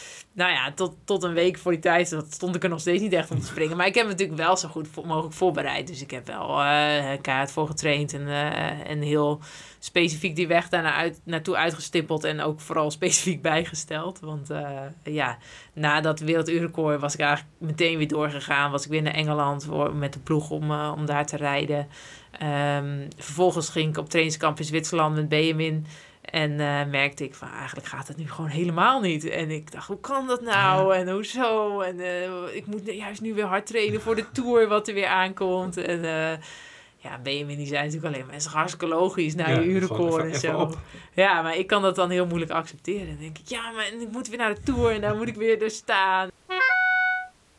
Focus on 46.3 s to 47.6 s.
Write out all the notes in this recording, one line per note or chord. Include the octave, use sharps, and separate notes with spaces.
F#4
C5
F#5